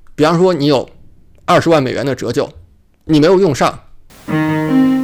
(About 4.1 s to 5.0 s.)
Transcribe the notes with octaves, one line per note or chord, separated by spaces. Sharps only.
D#3
C4